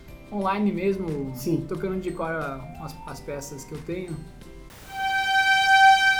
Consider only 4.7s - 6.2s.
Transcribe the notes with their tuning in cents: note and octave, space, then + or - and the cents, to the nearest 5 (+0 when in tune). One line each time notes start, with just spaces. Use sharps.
G5 -20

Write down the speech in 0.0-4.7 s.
online mesmo, Sim. tocando de cor as, as peças que eu tenho,